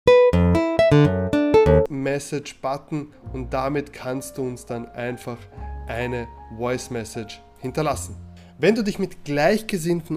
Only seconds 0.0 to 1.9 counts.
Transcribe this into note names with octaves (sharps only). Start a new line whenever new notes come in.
B4
F2
E4
E5
D3
F#2
D4
A4
D#2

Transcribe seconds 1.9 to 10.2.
Message Button und damit kannst du uns dann einfach eine Voice Message hinterlassen. Wenn du dich mit gleichgesinnten